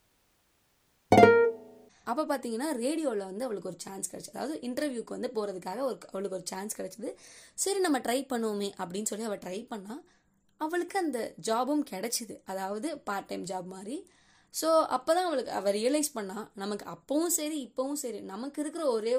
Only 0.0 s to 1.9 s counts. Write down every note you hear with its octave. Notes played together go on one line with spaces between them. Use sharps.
F#5
F5
A#4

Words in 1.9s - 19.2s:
அப்போ பார்த்தீங்கன்னா ரேடியோவில் வந்து அவளுக்கு ஒரு சான்ஸ் கிடச்சிது. அதாவது இன்டர்வியூக்கு வந்து போகிறதுக்காக ஒரு அவளுக்கு ஒரு சான்ஸ் கிடச்சிது. சரி நம்ம ட்ரை பண்ணுவோமே அப்படின்னு சொல்லி அவள் ட்ரை பண்ணா அவளுக்கு அந்த ஜாபும் கிடைச்சிது. அதாவது பார்ட் டைம் ஜாப் மாதிரி. ஸோ அப்போ தான் அவளுக்கு அவள் ரியலைஸ் பண்ணா நமக்கு அப்பவும் சரி இப்போவும் சரி நமக்கு இருக்கிற ஒரே